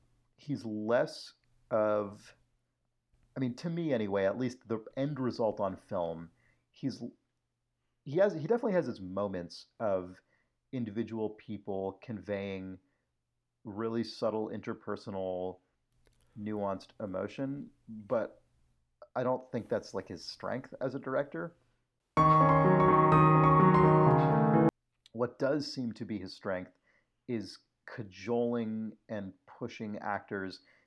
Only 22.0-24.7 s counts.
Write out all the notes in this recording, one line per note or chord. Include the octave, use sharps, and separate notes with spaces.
D#3 C#6
C#4
C6
F#3
C#6
D#3
D#3 D#6
C#4
C#6
F#3
C6
D#3
C#3
A3
E3